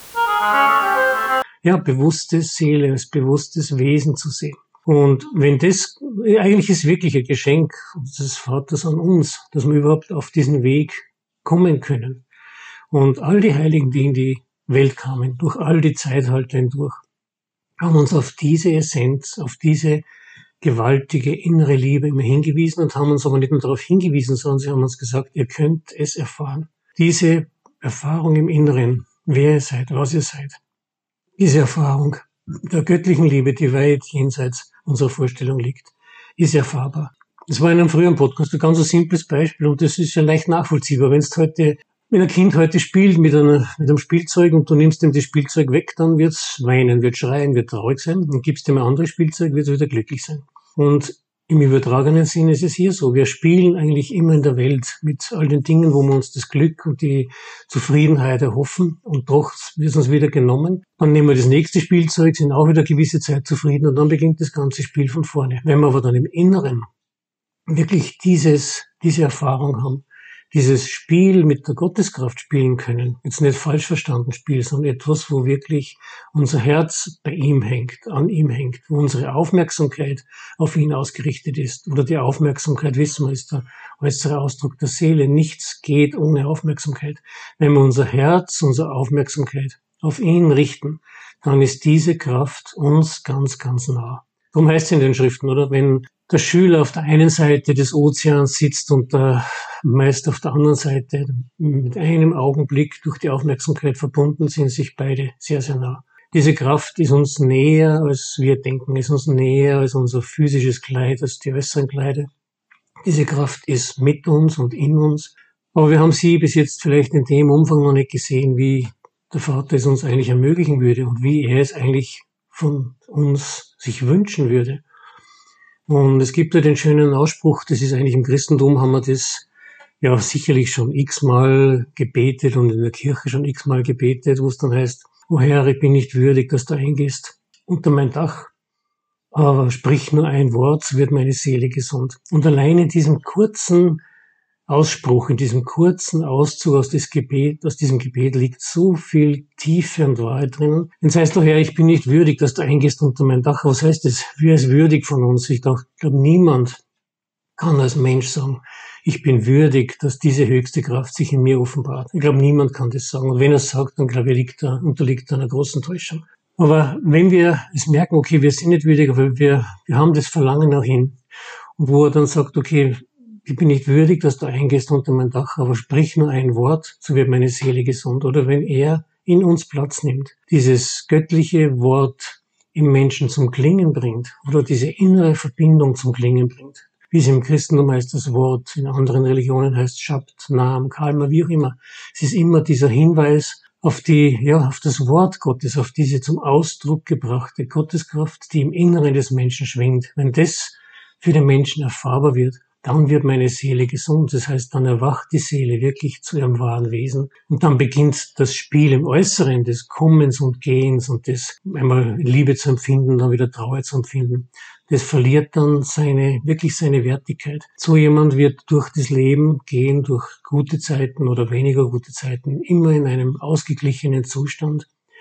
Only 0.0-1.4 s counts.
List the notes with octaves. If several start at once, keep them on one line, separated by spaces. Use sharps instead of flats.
A#4
G#4
G#3
C#4
A3
G4
C5
A3
C4